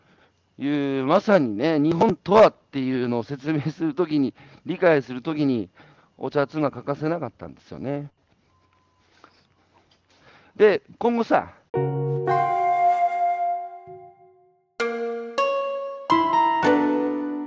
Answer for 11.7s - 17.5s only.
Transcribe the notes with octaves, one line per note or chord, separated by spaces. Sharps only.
C#3 F#4 A#4
F#4 F5 G5 C6
A#3
C#5
E4 B5 C6
A#5
B3 D4 F#4 A4 B4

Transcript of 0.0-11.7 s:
いう、まさにね、日本とはっていうのを説明するときに、理解するときに、お茶っていうのは欠かせなかったんですよね。で、今後さ、